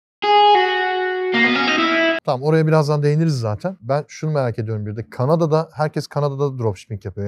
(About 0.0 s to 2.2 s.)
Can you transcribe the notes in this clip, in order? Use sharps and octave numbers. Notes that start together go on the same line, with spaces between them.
G#4
F#4
A#3
B3
C#4
D#4
E4